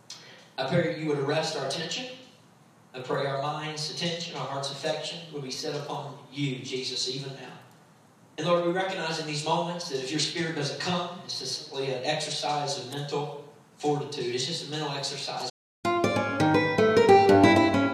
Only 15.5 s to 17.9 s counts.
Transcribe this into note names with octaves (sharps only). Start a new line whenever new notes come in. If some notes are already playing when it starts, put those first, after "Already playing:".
F4
D5
C#4
D#3
B4
A3
A#4
G4
G2
E4
E4
C#4